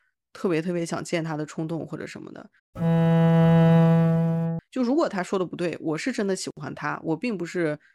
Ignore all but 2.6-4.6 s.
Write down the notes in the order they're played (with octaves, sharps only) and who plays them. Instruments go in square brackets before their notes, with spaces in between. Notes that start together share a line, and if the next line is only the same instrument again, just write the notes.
[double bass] E3